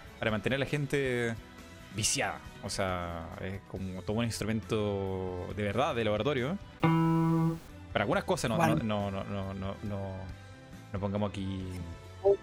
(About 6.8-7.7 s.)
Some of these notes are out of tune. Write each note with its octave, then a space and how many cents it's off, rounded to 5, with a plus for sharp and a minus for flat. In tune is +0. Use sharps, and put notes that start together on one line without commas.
E3 -10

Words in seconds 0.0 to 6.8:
para mantener a la gente viciada. O sea, es como todo un instrumento de verdad, de laboratorio.